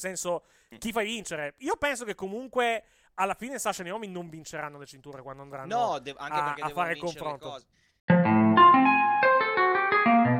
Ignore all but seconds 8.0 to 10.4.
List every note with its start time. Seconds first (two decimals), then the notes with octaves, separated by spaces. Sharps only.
8.10 F3
8.25 A2
8.57 F4
8.74 C4
8.85 G#5
9.23 C5
9.41 A4
9.57 F#4
9.75 G4
9.92 G#4
10.06 A#3
10.25 B2